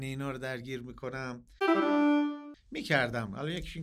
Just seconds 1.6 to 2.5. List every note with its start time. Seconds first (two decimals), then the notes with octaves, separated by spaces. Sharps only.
1.61 G4
1.68 E4
1.75 G3
1.81 D4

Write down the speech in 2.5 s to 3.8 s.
می‌کردم. حالا یکیشون